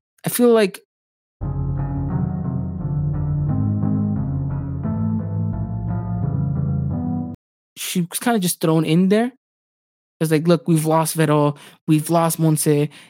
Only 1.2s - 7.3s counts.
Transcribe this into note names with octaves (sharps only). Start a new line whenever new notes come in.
G1 F2 C#3
G1 F2 C#3
F2 C3 D#3 F#3
F2 C3 D#3 F#3
G1 F2 D3
G1 F2 D3
G#2 D#3 G#3 C4
G#2 D#3 G#3 C4
F#1 F2 C#3
F#1 F2 C#3
G#2 E3 A3
G#2 E3 A3
A#1 A2 F3
A#1 A2 F3
F2 C#3 E3 G3
F2 C#3 E3 G3
G2 E3 G3 B3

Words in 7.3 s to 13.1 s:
she was kind of just thrown in there. It's like, look, we've lost Vero, we've lost Monse.